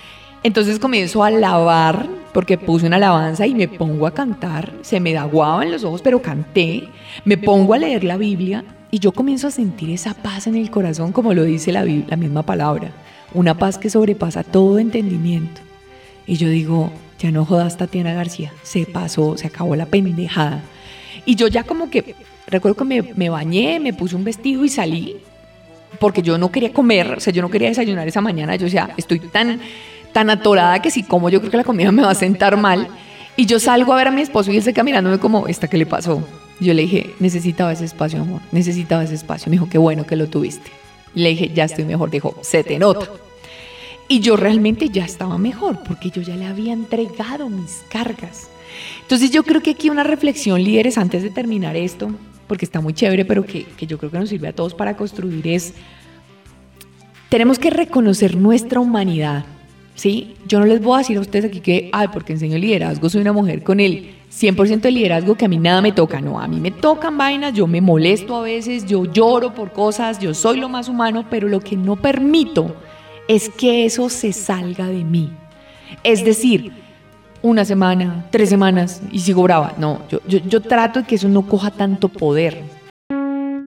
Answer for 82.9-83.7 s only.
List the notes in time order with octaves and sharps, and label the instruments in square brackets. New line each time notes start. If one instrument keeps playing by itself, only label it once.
[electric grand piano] C#4